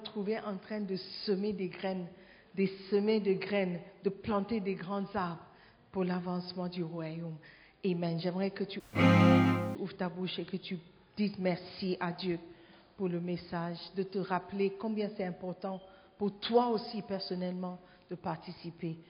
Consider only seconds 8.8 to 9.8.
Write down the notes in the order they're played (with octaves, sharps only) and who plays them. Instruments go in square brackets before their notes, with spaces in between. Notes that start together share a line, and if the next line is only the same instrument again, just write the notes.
[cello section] G#2 F3 C4